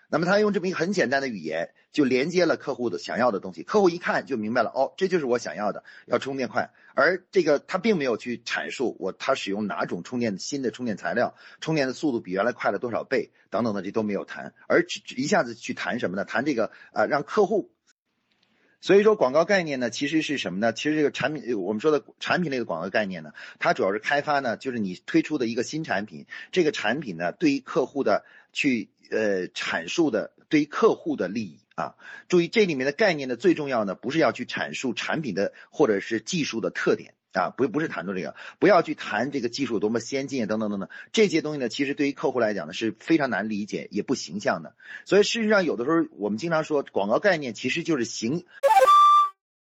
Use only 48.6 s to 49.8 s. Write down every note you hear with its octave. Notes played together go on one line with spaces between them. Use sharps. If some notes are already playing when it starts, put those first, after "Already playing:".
C#5
A5
G5
C5
D6